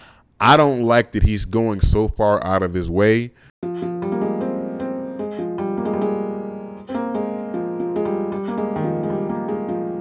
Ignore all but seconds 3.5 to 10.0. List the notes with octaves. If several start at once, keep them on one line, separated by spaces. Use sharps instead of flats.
F3
F3
G3
A#3
G#3
C4
C4
G#3
F3
G3
A#3
G#3
G3
G#3
C4
A#3
G#3
F3
F3
G#3
G3
G3
A#3
G#3
D#3
F3
G#3
G3
A#3
G#3
F3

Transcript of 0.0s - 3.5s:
I don't like that he's going so far out of his way